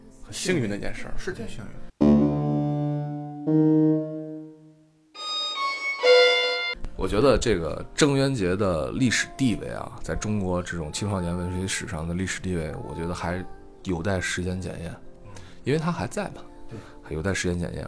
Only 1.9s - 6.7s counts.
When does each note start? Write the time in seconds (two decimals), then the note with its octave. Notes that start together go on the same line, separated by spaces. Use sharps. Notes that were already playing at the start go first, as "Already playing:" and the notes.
2.01 D2
2.21 D3
3.47 D#3
5.17 D#6
5.58 C#6
6.00 B4 F5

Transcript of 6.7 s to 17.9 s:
我觉得这个郑渊洁的历史地位啊，在中国这种青少年文学史上的历史地位，我觉得还有待时间检验，因为他还在嘛，对，还有待时间检验。